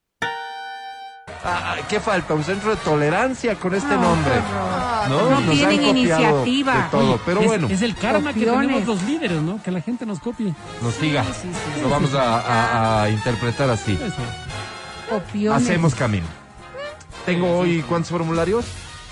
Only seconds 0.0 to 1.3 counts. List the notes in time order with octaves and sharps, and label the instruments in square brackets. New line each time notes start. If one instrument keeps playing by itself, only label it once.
[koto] A#4 [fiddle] G5 [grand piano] F#6 A6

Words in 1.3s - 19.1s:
ah, ¿qué falta? Un centro de tolerancia con este No, nombre. horror. No, No tienen copiado iniciativa. de todo, pero es, bueno. es el karma que tenemos los líderes, ¿no? Que la gente nos copie. Nos siga. Lo vamos a, a- a interpretar así. Eso. Opiones. Hacemos camino. Tengo hoy, ¿cuántos formularios?